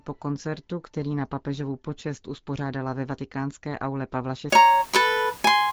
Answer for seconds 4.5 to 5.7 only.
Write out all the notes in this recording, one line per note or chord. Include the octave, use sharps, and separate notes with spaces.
C#5 A#5
A4 B4 B5
G#5 C6